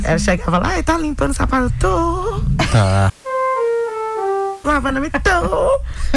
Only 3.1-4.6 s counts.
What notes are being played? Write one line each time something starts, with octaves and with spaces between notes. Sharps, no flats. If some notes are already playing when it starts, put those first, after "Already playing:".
C5
A#4
A4
G4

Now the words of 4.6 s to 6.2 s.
Lavando a minha. Tô.